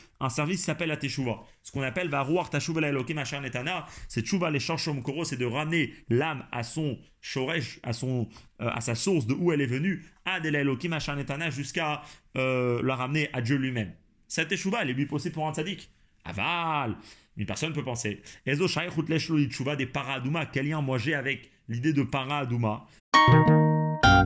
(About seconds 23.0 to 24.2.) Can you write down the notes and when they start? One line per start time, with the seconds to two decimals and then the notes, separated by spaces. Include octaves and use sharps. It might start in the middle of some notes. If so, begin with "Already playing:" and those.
23.14 D#4 C#6
23.27 B2 D#3
23.46 D#3 A#3
24.03 A#1 F#2 F5 G5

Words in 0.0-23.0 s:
un service qui s'appelle la teshuva. Ce qu'on appelle varouar teshuva c'est teshuva les koro, c'est de ramener l'âme à son shoresh, à son, euh, à sa source de où elle est venue, la elokim netana, jusqu'à euh, la ramener à Dieu lui-même. Cette teshuva, elle est lui possible pour un tzaddik. Aval une personne peut penser, des paradouma, quel lien moi j'ai avec l'idée de paradouma?